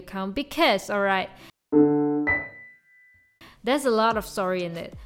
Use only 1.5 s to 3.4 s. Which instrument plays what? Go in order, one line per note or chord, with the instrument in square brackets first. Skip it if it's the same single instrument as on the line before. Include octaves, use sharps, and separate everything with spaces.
[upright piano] D3
B6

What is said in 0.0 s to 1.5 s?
account because alright,